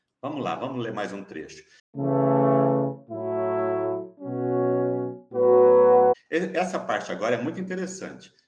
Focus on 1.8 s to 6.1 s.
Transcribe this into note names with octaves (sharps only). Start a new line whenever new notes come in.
C#3 E3 A3
A2 F#3 A3 E4
B2 F#3 C#4
A2 F#3 B3 F#4 B4